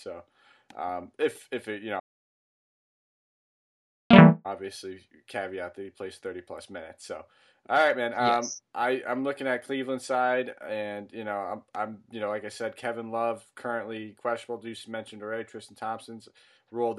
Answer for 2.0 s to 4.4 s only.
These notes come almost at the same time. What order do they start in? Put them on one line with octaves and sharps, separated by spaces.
A#3 G3 A3 E3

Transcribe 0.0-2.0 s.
So um, if if it you know